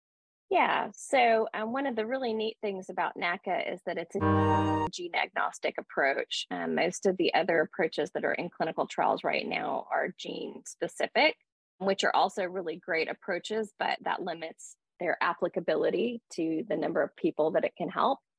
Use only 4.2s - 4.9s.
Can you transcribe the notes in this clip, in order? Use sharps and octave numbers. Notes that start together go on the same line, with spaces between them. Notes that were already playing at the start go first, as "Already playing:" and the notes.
Already playing: G2 D#3 G3
A#5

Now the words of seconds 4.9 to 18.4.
gene agnostic approach. Um, most of the other approaches that are in clinical trials right now are gene specific, which are also really great approaches, but that limits their applicability to the number of people that it can help.